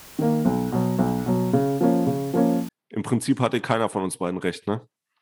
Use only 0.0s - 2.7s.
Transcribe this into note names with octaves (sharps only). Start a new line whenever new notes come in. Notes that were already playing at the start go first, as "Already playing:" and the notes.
D#3 A#3
B1
B2 F#3
B1
B2 F#3
C#3
F3 A#3 C#4
C#3
F3 A#3 C#4